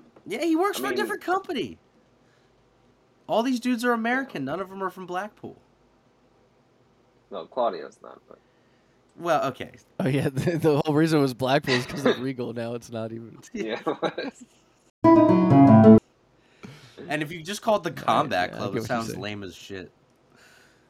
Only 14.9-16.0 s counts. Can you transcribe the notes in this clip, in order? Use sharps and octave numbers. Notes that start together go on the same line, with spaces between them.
E4
D#4
F#3
C#3
A2
A3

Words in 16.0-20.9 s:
And if you just call it the Combat yeah, I Club, it sounds lame as shit.